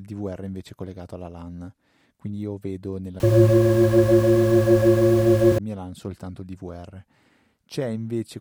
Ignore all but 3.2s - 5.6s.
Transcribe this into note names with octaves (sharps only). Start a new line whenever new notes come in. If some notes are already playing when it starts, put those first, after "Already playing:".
A2 F4 C#5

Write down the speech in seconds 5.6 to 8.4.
mia LAN soltanto il DVR. C'è invece